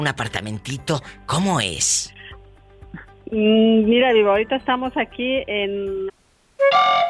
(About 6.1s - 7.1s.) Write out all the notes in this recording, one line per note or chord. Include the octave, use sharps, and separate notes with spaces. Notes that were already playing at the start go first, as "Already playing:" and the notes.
C#5
F5 F#5 D6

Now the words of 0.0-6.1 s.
un apartamentito. ¿Cómo es? Mm, mira, Diva, ahorita estamos aquí en